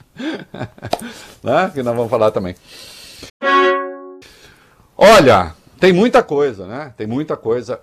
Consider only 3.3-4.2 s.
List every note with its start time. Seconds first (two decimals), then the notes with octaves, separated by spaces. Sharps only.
3.43 C#4 F#4 C#5